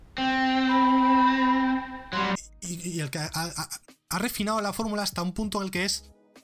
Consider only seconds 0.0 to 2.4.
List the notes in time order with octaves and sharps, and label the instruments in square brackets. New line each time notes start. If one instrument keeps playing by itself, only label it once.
[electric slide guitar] C4 [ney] G5
[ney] B5
[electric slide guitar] F#3 G3 [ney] C6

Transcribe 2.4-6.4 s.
y, el que ha refinado la fórmula hasta un punto en el que es